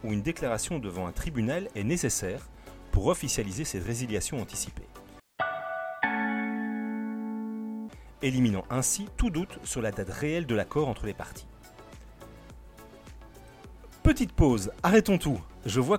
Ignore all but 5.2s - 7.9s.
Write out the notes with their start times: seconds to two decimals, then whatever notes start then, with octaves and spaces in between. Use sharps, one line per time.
5.40 E5 F#5 D6 F#6
6.03 A3 C#4 F#5 G#5 A5